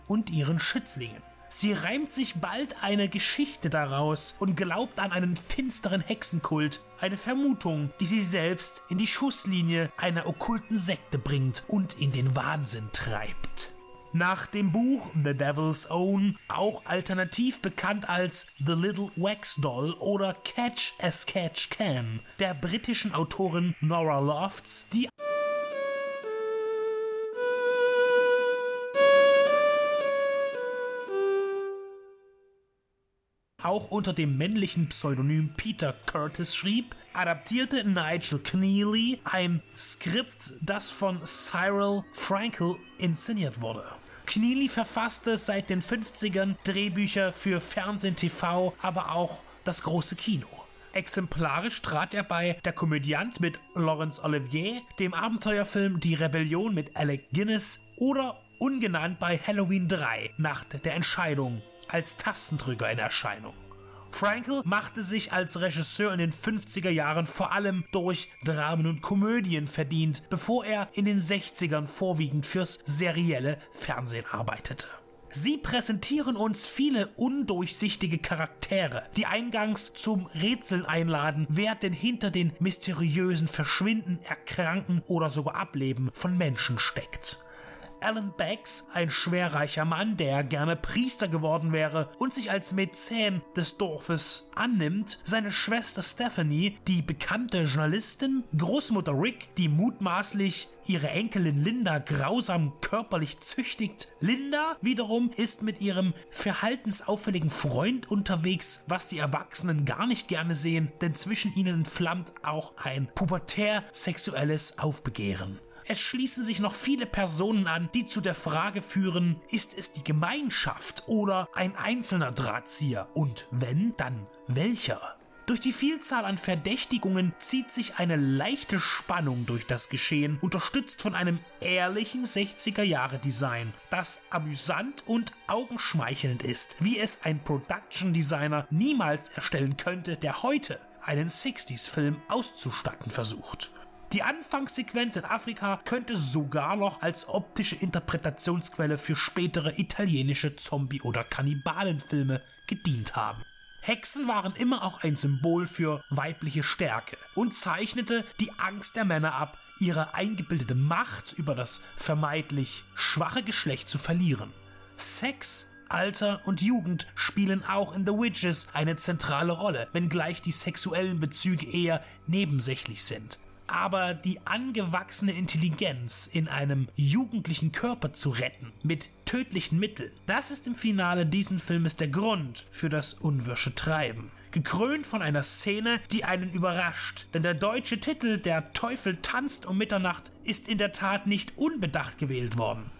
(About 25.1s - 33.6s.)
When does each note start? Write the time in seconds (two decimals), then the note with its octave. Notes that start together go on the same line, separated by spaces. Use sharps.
25.21 D5
25.75 C#5
26.28 A4
27.35 B4
28.96 C#5
29.49 D5
30.03 C#5
30.57 B4
31.11 G4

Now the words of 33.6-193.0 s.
auch unter dem männlichen Pseudonym Peter Curtis schrieb, adaptierte Nigel Kneally ein Skript, das von Cyril Frankel inszeniert wurde. Kneally verfasste seit den 50ern Drehbücher für Fernsehen, TV, aber auch das große Kino. Exemplarisch trat er bei Der Komödiant mit Laurence Olivier, dem Abenteuerfilm Die Rebellion mit Alec Guinness oder ungenannt bei Halloween 3 Nacht der Entscheidung als Tastendrücker in Erscheinung. Frankel machte sich als Regisseur in den 50er Jahren vor allem durch Dramen und Komödien verdient, bevor er in den 60ern vorwiegend fürs serielle Fernsehen arbeitete. Sie präsentieren uns viele undurchsichtige Charaktere, die eingangs zum Rätseln einladen, wer denn hinter den mysteriösen Verschwinden, Erkranken oder sogar Ableben von Menschen steckt. Alan Becks, ein schwerreicher Mann, der gerne Priester geworden wäre und sich als Mäzen des Dorfes annimmt, seine Schwester Stephanie, die bekannte Journalistin, Großmutter Rick, die mutmaßlich ihre Enkelin Linda grausam körperlich züchtigt. Linda wiederum ist mit ihrem verhaltensauffälligen Freund unterwegs, was die Erwachsenen gar nicht gerne sehen, denn zwischen ihnen entflammt auch ein pubertär sexuelles Aufbegehren. Es schließen sich noch viele Personen an, die zu der Frage führen, ist es die Gemeinschaft oder ein einzelner Drahtzieher? Und wenn, dann welcher? Durch die Vielzahl an Verdächtigungen zieht sich eine leichte Spannung durch das Geschehen, unterstützt von einem ehrlichen 60er-Jahre-Design, das amüsant und augenschmeichelnd ist, wie es ein Production Designer niemals erstellen könnte, der heute einen 60s-Film auszustatten versucht. Die Anfangssequenz in Afrika könnte sogar noch als optische Interpretationsquelle für spätere italienische Zombie- oder Kannibalenfilme gedient haben. Hexen waren immer auch ein Symbol für weibliche Stärke und zeichnete die Angst der Männer ab, ihre eingebildete Macht über das vermeintlich schwache Geschlecht zu verlieren. Sex Alter und Jugend spielen auch in The Witches eine zentrale Rolle, wenngleich die sexuellen Bezüge eher nebensächlich sind aber die angewachsene Intelligenz in einem jugendlichen Körper zu retten mit tödlichen Mitteln, das ist im Finale diesen Filmes der Grund für das unwirsche Treiben. Gekrönt von einer Szene, die einen überrascht, denn der deutsche Titel Der Teufel tanzt um Mitternacht ist in der Tat nicht unbedacht gewählt worden.